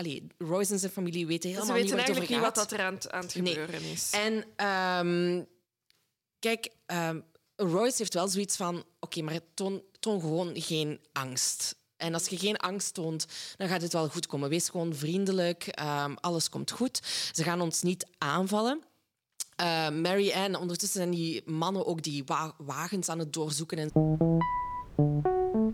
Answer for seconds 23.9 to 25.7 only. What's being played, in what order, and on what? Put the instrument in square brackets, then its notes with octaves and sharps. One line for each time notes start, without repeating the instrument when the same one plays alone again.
[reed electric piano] D#3
E3
B5
D3
F#4
A3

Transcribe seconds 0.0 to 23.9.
Allee, Royce en zijn familie weten helemaal niet wat het over gaat. niet wat er aan, aan het gebeuren nee. is. En um, kijk, um, Royce heeft wel zoiets van... Oké, okay, maar toon, toon gewoon geen angst. En als je geen angst toont, dan gaat het wel goed komen. Wees gewoon vriendelijk, um, alles komt goed. Ze gaan ons niet aanvallen. Uh, Mary Ann, ondertussen zijn die mannen ook die wa wagens aan het doorzoeken en